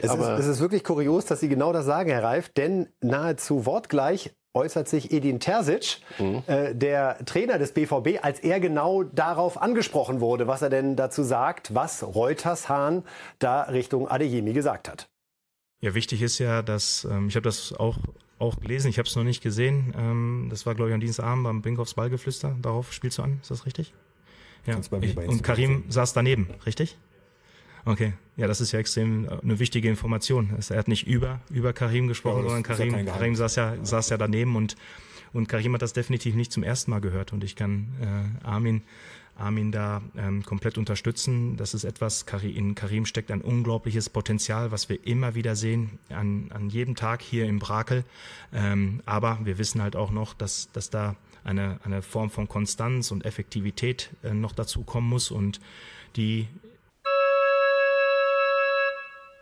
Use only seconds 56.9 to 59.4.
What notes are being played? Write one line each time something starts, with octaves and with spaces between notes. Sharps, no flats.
C#5 E6